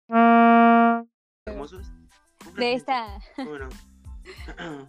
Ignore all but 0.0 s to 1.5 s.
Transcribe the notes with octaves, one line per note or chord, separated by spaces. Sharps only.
A#3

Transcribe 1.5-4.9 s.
hermosos? Un De esta. Bueno.